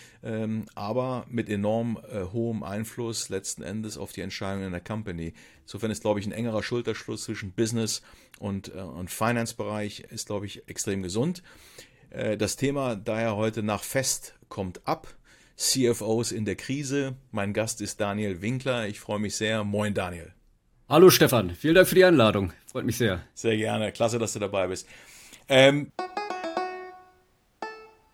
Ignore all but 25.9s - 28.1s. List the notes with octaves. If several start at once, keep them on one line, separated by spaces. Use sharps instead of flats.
F#4
G#4
F#4
E4
F#4
A4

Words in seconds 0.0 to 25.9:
ähm, aber mit enorm äh, hohem Einfluss letzten Endes auf die Entscheidungen in der Company. Insofern ist, glaube ich, ein engerer Schulterschluss zwischen Business und, äh, und Finance-Bereich ist, glaube ich, extrem gesund. Äh, das Thema daher heute nach Fest kommt ab. CFOs in der Krise. Mein Gast ist Daniel Winkler. Ich freue mich sehr. Moin, Daniel. Hallo Stefan, vielen Dank für die Einladung. Freut mich sehr. Sehr gerne, klasse, dass du dabei bist. Ähm,